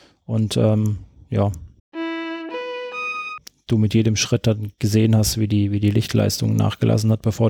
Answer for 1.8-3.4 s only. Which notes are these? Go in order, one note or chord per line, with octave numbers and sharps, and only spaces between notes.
E4
B4
D#6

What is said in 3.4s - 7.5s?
du mit jedem Schritt dann gesehen hast, wie die, wie die Lichtleistung nachgelassen hat, bevor